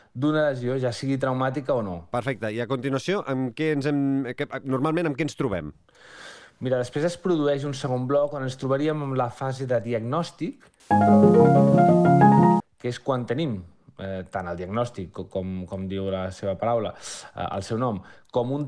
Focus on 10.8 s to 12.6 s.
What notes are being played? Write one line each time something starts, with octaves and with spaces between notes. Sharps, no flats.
G#2 G#5
F5
G#3
C#5
F3 G#4
A#4
C#3
F5
G#3 C#5
C#5
F3
F5
F3 D#5
C#3 F5
G#3 G#5
A#5
F3
A#5